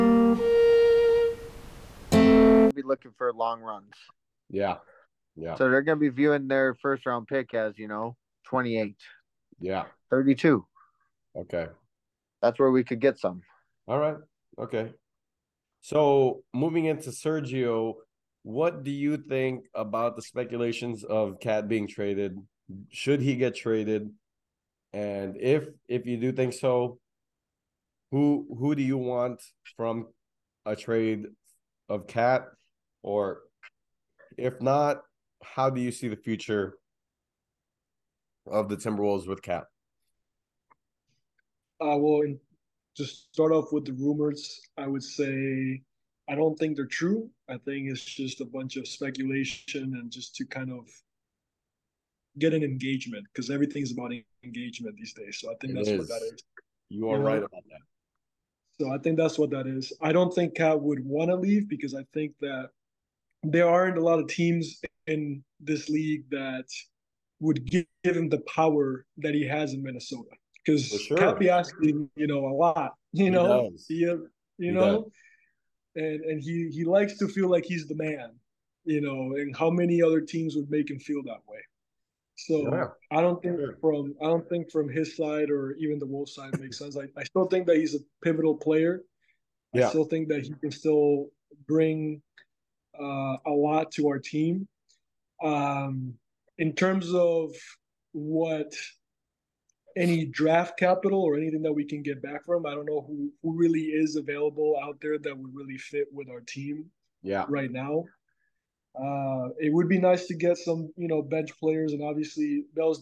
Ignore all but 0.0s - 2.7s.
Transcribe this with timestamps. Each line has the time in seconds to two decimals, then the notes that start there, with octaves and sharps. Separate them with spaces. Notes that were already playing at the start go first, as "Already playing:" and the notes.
Already playing: G3 A#3
0.41 A#4
2.12 A3 C4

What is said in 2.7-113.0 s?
be looking for long runs, Yeah. Yeah. so they're going to be viewing their first round pick as you know 28, Yeah. 32. Okay. That's where we could get some. All right. Okay. So moving into Sergio, what do you think about the speculations of KAT being traded? Should he get traded? And if if you do think so, who who do you want from a trade of KAT? Or if not, how do you see the future of the Timberwolves with KAT? Uh, well, in, to start off with the rumors, I would say I don't think they're true. I think it's just a bunch of speculation and just to kind of get an engagement because everything's about engagement these days. So I think It that's is. what that is. You are You know? right about that. So I think that's what that is. I don't think KAT would want to leave because I think that there aren't a lot of teams in this league that would give, give him the power that he has in Minnesota. Because sure. KAT be asking, you know, a lot. You He know, does. he, uh, you He know, and and he he likes to feel like he's the man. You know, and how many other teams would make him feel that way? So Yeah. I don't think Sure. from I don't think from his side or even the Wolves side makes sense. I, I still think that he's a pivotal player. Yeah. I still think that he can still bring uh, a lot to our team. Um, in terms of what any draft capital or anything that we can get back from, I don't know who who really is available out there that would really fit with our team Yeah. right now. Uh, it would be nice to get some, you know, bench players, and obviously Bails